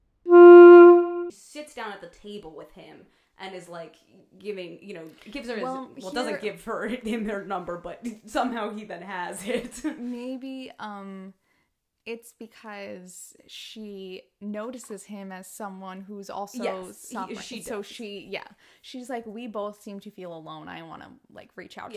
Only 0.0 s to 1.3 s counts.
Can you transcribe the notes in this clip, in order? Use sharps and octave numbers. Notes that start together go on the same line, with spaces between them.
F4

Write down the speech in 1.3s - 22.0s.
sits down at the table with him and is like giving, you know, gives her Well, his, well, here- doesn't give her him her number, but somehow he then has it. maybe um it's because she notices him as someone who's also Yes, suffering. she so she yeah she's like we both seem to feel alone i want to like reach out to